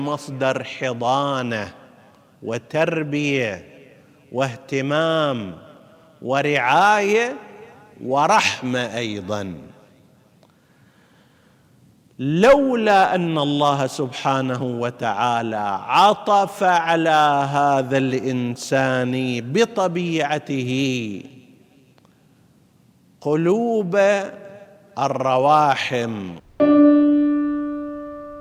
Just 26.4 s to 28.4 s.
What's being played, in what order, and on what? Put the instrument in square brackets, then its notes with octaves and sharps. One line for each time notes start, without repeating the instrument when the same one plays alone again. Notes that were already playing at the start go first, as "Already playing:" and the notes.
[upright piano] D4